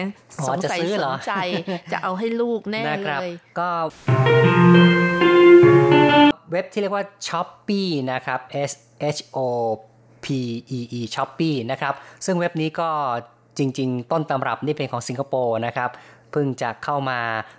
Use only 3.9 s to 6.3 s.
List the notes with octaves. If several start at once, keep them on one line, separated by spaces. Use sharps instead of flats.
C3
A#4
F3
C5
F4
C#3
D4
D4